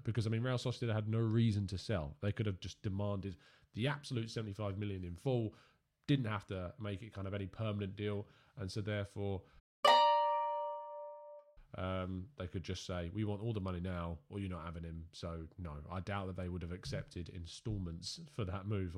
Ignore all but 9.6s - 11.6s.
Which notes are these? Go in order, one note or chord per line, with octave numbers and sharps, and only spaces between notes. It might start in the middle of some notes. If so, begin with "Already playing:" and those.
D5 A#5